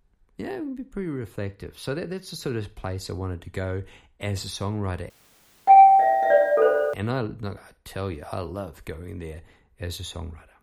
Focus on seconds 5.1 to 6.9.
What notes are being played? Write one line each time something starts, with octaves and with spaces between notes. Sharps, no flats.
G5
E5
E5
D5
A4
C5